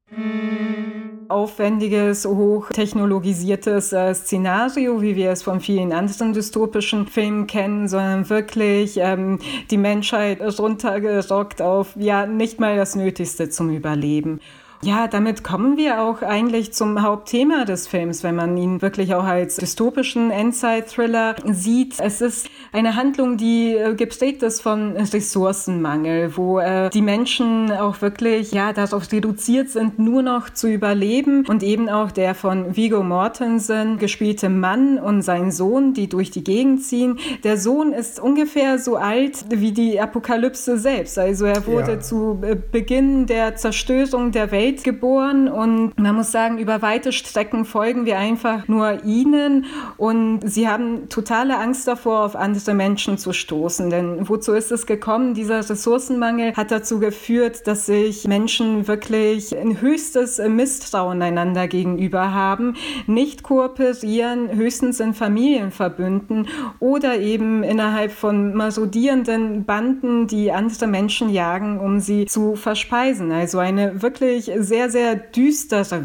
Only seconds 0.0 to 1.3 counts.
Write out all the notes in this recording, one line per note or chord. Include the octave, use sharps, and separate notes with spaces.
G#3 A3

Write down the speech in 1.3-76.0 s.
aufwendiges, hochtechnologisiertes äh, Szenario, wie wir es von vielen anderen dystopischen Filmen kennen, sondern wirklich ähm, die Menschheit runtergerockt auf ja nicht mal das Nötigste zum Überleben. Ja, damit kommen wir auch eigentlich zum Hauptthema des Films, wenn man ihn wirklich auch als dystopischen Endzeit-Thriller sieht. Es ist eine Handlung, die äh, geprägt ist von Ressourcenmangel, wo äh, die Menschen auch wirklich ja darauf reduziert sind, nur noch zu überleben und eben auch der von Vigo Mortensen gespielte Mann und sein Sohn, die durch die Gegend ziehen. Der Sohn ist ungefähr so alt wie die Apokalypse selbst. Also er wurde ja. zu äh, Beginn der Zerstörung der Welt Welt geboren und man muss sagen, über weite Strecken folgen wir einfach nur ihnen und sie haben totale Angst davor, auf andere Menschen zu stoßen. Denn wozu ist es gekommen? Dieser Ressourcenmangel hat dazu geführt, dass sich Menschen wirklich ein höchstes Misstrauen einander gegenüber haben, nicht kooperieren, höchstens in Familienverbünden oder eben innerhalb von marodierenden Banden, die andere Menschen jagen, um sie zu verspeisen. Also eine wirklich sehr, sehr düstere